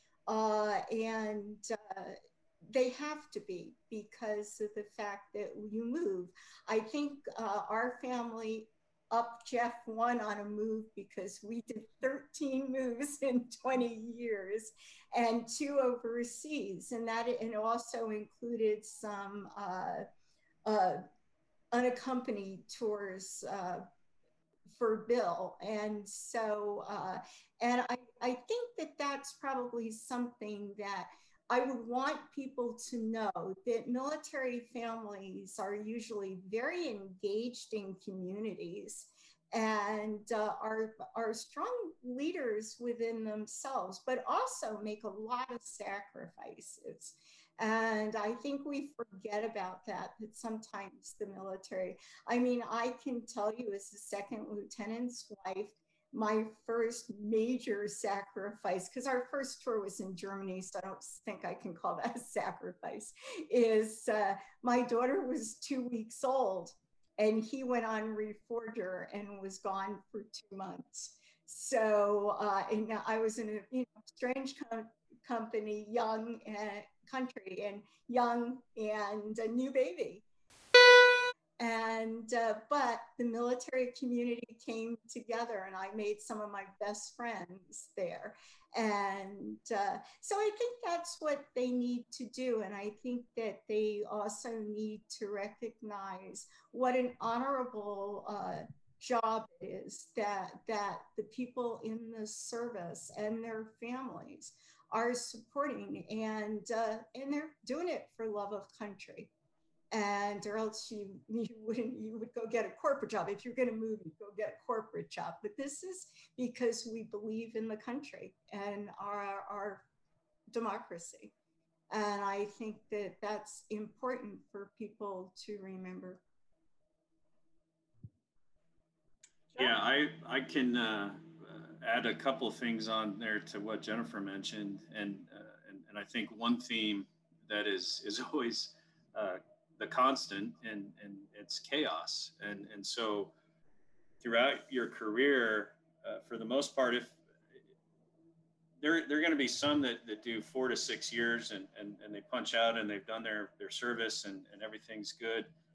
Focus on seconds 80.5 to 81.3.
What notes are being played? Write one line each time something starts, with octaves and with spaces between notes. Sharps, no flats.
B4